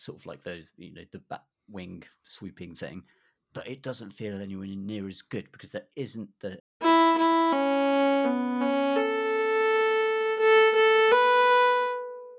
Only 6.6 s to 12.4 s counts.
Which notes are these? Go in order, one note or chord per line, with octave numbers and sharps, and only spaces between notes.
E4
E4
C#4
B3
C#4
A4
A4
A4
B4